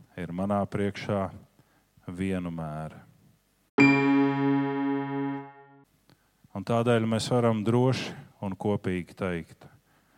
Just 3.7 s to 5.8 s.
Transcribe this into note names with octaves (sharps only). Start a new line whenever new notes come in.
C#3 D7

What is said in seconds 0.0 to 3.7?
ir manā priekšā vienu mēru.